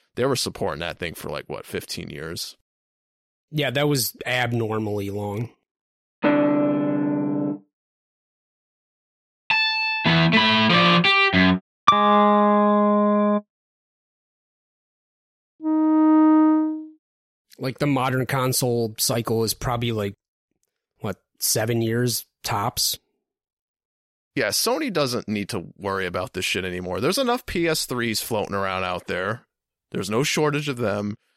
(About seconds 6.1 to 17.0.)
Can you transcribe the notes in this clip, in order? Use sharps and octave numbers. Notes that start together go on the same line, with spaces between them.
C2 D3 D4
A5
E3 B3
A3 B5
F3 D5
G4
F#2
G#3 D6
D#4